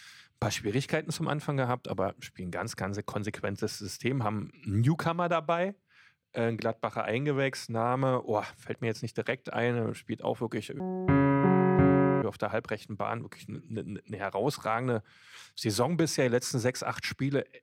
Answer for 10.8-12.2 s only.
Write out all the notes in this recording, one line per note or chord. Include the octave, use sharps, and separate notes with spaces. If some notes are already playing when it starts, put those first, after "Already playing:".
Already playing: F#3
C#3
F#3
C#3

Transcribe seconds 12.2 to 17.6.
auf der halbrechten Bahn, wirklich eine, eine herausragende Saison bisher, die letzten sechs, acht Spiele,